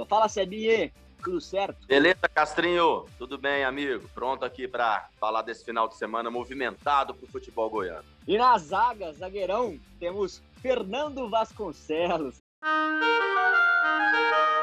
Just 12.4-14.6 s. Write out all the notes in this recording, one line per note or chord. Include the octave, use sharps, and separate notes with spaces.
D#4
A#4
G4
F#5
F5
D#4
G#5
A#4
D#5